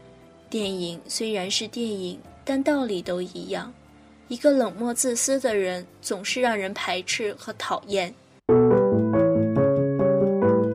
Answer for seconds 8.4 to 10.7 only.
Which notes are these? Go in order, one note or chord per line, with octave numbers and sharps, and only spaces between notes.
B2 A4
G3 B4
A2
E3 C#5
A2
C#3 C#5
C#3
G3 C#5
G3
A2 B4